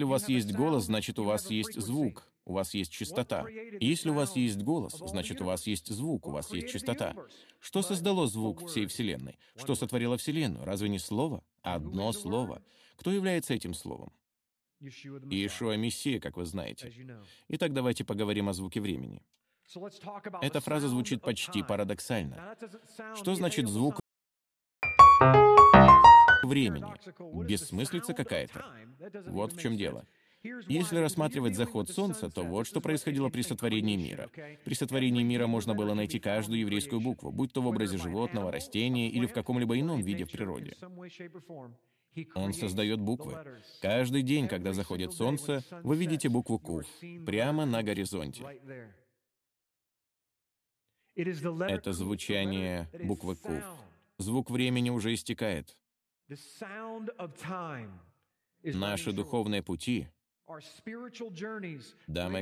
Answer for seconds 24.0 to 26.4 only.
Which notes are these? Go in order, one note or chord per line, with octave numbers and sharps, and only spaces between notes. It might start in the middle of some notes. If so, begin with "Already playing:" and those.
D7
C#6
C3
G#4
C#6
C2
C6
A#5
F#6